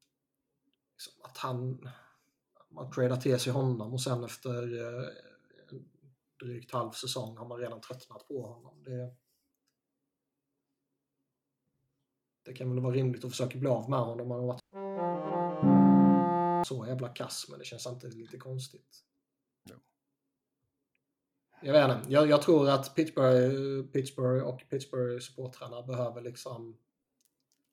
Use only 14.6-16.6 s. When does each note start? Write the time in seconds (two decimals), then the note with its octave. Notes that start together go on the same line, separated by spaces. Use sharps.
14.74 G3
14.95 F3
15.12 D#3
15.24 G3
15.29 F3
15.46 D#3
15.62 C#3 F3 G3 C#4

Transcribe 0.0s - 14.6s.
liksom att han man tradar till sig honom och sen efter eh, drygt halv säsong har man redan tröttnat på honom. Det, det kan väl vara rimligt att försöka bli av med honom om han har varit